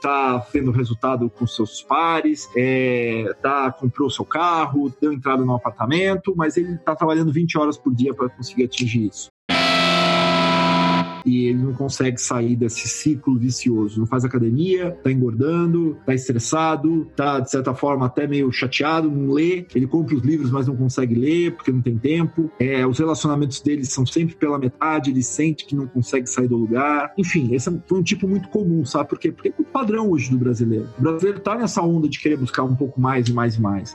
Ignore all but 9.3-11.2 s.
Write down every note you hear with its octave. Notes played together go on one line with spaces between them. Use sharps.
F2 E4